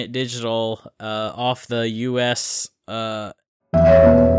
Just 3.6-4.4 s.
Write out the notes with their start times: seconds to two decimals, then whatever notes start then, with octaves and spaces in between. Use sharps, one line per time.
3.73 E2 E5
3.87 C#5
4.03 B2 B3 B4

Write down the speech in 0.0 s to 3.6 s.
it digital uh, off the US uh,